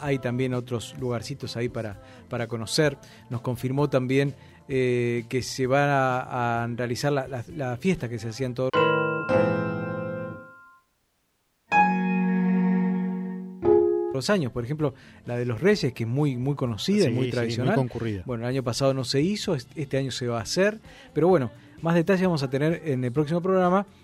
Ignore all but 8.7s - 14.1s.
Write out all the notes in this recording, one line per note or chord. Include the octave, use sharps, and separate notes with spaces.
A2 D#3 B4 C6 F6 E7
A#1 G#2 E3 C4
F#3 A#3 G#5
F4 G#4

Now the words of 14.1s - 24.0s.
los años. Por ejemplo, la de los Reyes, que es muy, muy conocida y muy sí, tradicional. muy concurrida. Bueno, el año pasado no se hizo, est- este año se va a hacer. Pero bueno, más detalles vamos a tener en el próximo programa